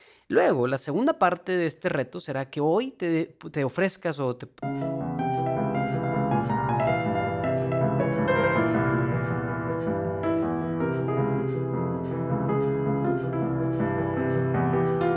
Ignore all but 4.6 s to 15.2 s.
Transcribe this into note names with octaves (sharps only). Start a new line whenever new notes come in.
C#3 F5
E3 E5
E2
C3 G5
E3
E5
C#2
C3 F5
E3
F5
C#2
A#2 G#5
C2 A#5
A#2 G#5
E5
E3 F5
G2
F5
E3
C3 E5
E3
E5
C#2
E3 C#5
G2
C5
E3 A#4
C5
A#2 E4
C2
A#2
E3
E2
E3
E3
G2
E3
E3 E4
E2
E3
C3 A#4
E3
G#4
C#2
C3
E3
F2
C3
E3
C#2
C#3 G#4
E3
C#2
C3 F4
E3
E4
C2
E3
G2
E3
C3
E3
E2
E3 G4
F4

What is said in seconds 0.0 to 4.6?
Luego, la segunda parte de este reto será que hoy te, ofrezcas o te,